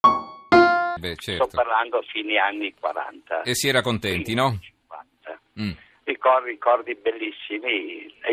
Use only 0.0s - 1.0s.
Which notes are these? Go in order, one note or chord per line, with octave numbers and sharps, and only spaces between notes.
C#6
F4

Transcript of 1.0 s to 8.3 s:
beh, certo. Sto parlando a fine anni 40. E si era contenti, no? 50. Mm. Ricordi, ricordi bellissimi e